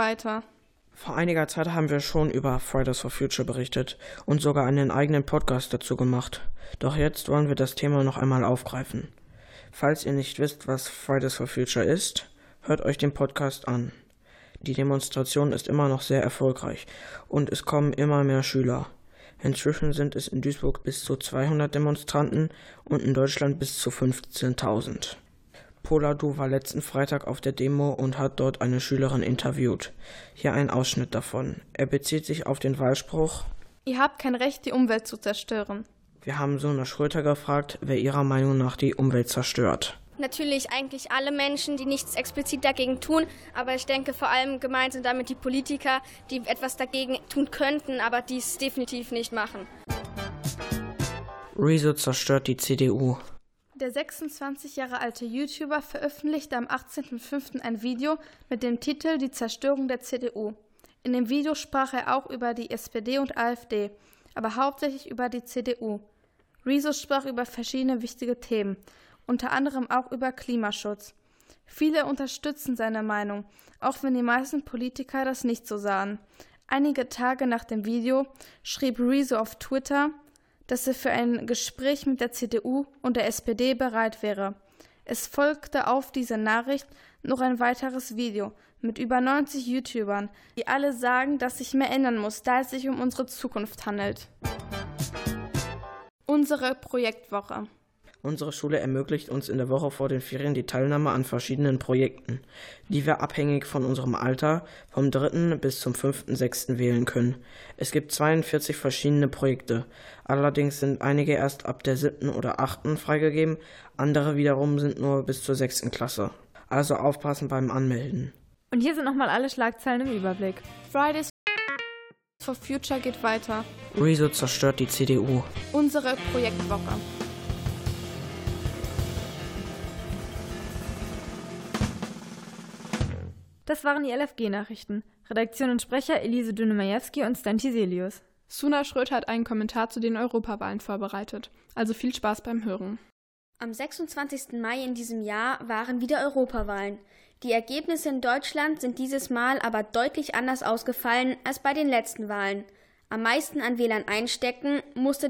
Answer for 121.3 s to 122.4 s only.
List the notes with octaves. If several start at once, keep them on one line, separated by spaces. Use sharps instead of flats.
G#4
A4
C#4
A#4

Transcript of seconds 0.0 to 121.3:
weiter. Vor einiger Zeit haben wir schon über Fridays for Future berichtet und sogar einen eigenen Podcast dazu gemacht. Doch jetzt wollen wir das Thema noch einmal aufgreifen. Falls ihr nicht wisst, was Fridays for Future ist, hört euch den Podcast an. Die Demonstration ist immer noch sehr erfolgreich und es kommen immer mehr Schüler. Inzwischen sind es in Duisburg bis zu 200 Demonstranten und in Deutschland bis zu 15.000. Poladu war letzten Freitag auf der Demo und hat dort eine Schülerin interviewt. Hier ein Ausschnitt davon. Er bezieht sich auf den Wahlspruch. Ihr habt kein Recht, die Umwelt zu zerstören. Wir haben Sona Schröter gefragt, wer ihrer Meinung nach die Umwelt zerstört. Natürlich eigentlich alle Menschen, die nichts explizit dagegen tun, aber ich denke vor allem gemeint sind damit die Politiker, die etwas dagegen tun könnten, aber dies definitiv nicht machen. Rezo zerstört die CDU. Der 26 Jahre alte YouTuber veröffentlichte am 18.05. ein Video mit dem Titel Die Zerstörung der CDU. In dem Video sprach er auch über die SPD und AfD, aber hauptsächlich über die CDU. Rezo sprach über verschiedene wichtige Themen, unter anderem auch über Klimaschutz. Viele unterstützen seine Meinung, auch wenn die meisten Politiker das nicht so sahen. Einige Tage nach dem Video schrieb Rezo auf Twitter, dass er für ein Gespräch mit der CDU und der SPD bereit wäre. Es folgte auf diese Nachricht noch ein weiteres Video mit über 90 YouTubern, die alle sagen, dass sich mehr ändern muss, da es sich um unsere Zukunft handelt. Unsere Projektwoche. Unsere Schule ermöglicht uns in der Woche vor den Ferien die Teilnahme an verschiedenen Projekten, die wir abhängig von unserem Alter vom 3. bis zum 5.6. wählen können. Es gibt 42 verschiedene Projekte, allerdings sind einige erst ab der 7. oder 8. freigegeben, andere wiederum sind nur bis zur 6. Klasse. Also aufpassen beim Anmelden. Und hier sind nochmal alle Schlagzeilen im Überblick. Fridays